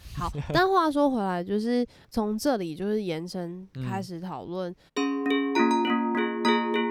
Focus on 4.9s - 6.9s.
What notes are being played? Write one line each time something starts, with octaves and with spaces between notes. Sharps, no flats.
C#4 G#4 C6
C#4 G#4
A#3 C#4 F4 A#5
A#5
A#3 C#4 F4
A#3 F4 G#4
A#3 F4 G#4 A#5
F4 G#4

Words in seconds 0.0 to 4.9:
好，但话说回来，就是从这里就是延伸嗯开始讨论